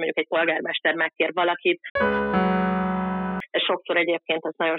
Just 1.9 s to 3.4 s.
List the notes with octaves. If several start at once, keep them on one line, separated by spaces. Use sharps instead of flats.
C#5
C#2 B4
F#3